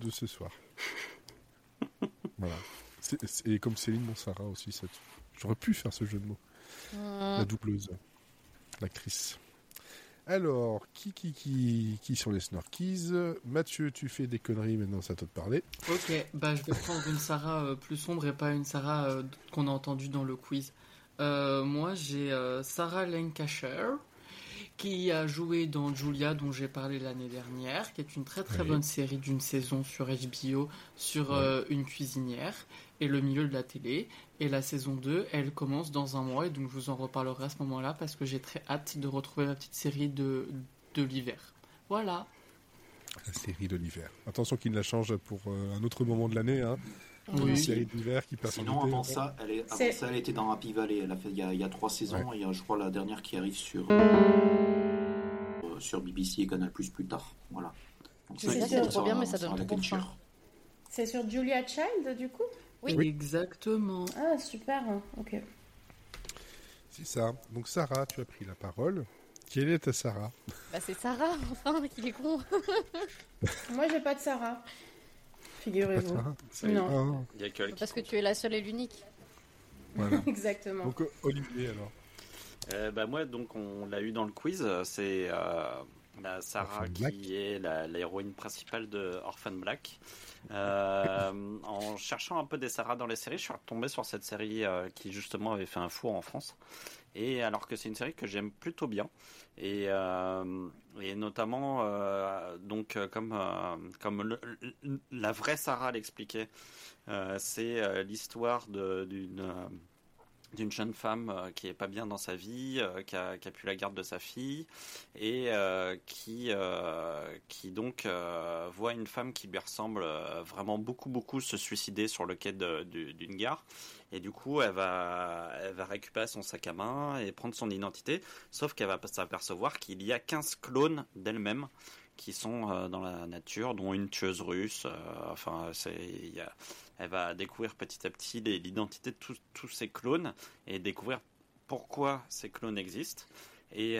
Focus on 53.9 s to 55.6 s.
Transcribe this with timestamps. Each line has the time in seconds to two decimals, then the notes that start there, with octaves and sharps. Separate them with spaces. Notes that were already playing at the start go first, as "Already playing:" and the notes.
Already playing: G#3
53.99 A3
54.14 G3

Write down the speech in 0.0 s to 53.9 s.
de ce soir. voilà. Et comme Céline, mon Sarah aussi. ça- J'aurais pu faire ce jeu de mots. La Hum, doubleuse, l'actrice. Alors, qui qui qui qui sont les Snorkies Mathieu, tu fais des conneries, maintenant à toi de parler. Ok, bah je vais prendre une Sarah euh, plus sombre et pas une Sarah euh, qu'on a entendue dans le quiz. Euh, moi j'ai Sarah Lancashire qui a joué dans Julia dont j'ai parlé l'année dernière, qui est une très très Oui. bonne série d'une saison sur HBO sur Ouais. euh, une cuisinière et le milieu de la télé. Et la saison 2, elle commence dans un mois et donc je vous en reparlerai à ce moment-là parce que j'ai très hâte de retrouver ma petite série de, de l'hiver. Voilà. La série de l'hiver. Attention qu'il la change pour euh, un autre moment de l'année. Hein. Oui. Une série d'hiver qui passe Sinon, en été. avant ça, elle est, avant ça, elle était dans Happy Valley. Elle a fait il y a, il y a trois saisons. Et il y a, je crois, la dernière qui arrive sur,